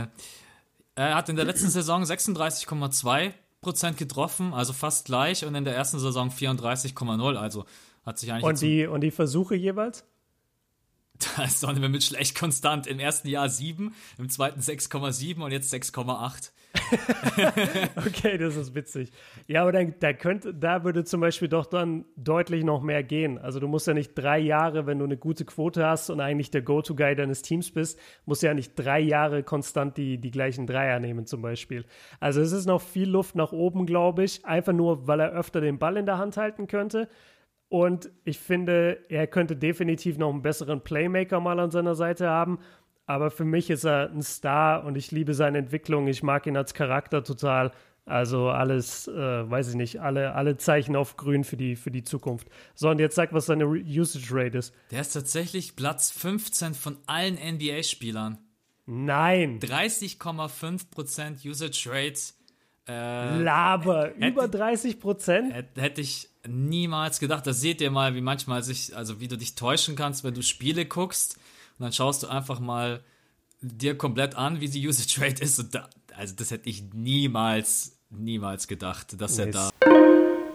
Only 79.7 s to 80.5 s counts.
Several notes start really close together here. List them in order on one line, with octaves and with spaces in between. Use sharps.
C5 D#4 F4 D#5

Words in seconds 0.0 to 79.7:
Äh, er hat in der letzten Saison 36,2 Prozent getroffen, also fast gleich, und in der ersten Saison 34,0, also hat sich eigentlich. Und die, und die Versuche jeweils? Da ist Donovan Mitchell echt konstant. Im ersten Jahr 7, im zweiten 6,7 und jetzt 6,8. okay, das ist witzig. Ja, aber dann, da könnte, da würde zum Beispiel doch dann deutlich noch mehr gehen. Also du musst ja nicht drei Jahre, wenn du eine gute Quote hast und eigentlich der Go-To-Guy deines Teams bist, musst du ja nicht drei Jahre konstant die, die gleichen Dreier nehmen zum Beispiel. Also es ist noch viel Luft nach oben, glaube ich. Einfach nur, weil er öfter den Ball in der Hand halten könnte. Und ich finde, er könnte definitiv noch einen besseren Playmaker mal an seiner Seite haben. Aber für mich ist er ein Star und ich liebe seine Entwicklung. Ich mag ihn als Charakter total. Also alles, äh, weiß ich nicht, alle, alle Zeichen auf grün für die, für die Zukunft. So, und jetzt sag, was seine Usage Rate ist. Der ist tatsächlich Platz 15 von allen NBA-Spielern. Nein. 30,5% Usage Rate. Äh, Laber, hätte, über 30 Prozent? Hätte ich niemals gedacht. Das seht ihr mal, wie manchmal sich, also wie du dich täuschen kannst, wenn du Spiele guckst und dann schaust du einfach mal dir komplett an, wie die Usage Rate ist. Und da, also das hätte ich niemals, niemals gedacht, dass nee, er da.